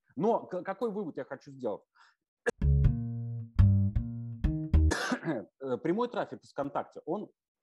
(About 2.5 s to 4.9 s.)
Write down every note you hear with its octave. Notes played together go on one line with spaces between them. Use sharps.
C#2
A#2
G2
A#2
D#3
D#2